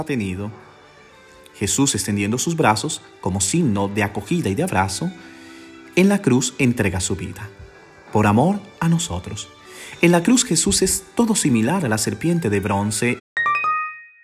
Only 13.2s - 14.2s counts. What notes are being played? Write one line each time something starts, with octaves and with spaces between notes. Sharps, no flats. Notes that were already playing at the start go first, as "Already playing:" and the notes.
A#6
D6
D#7
D#6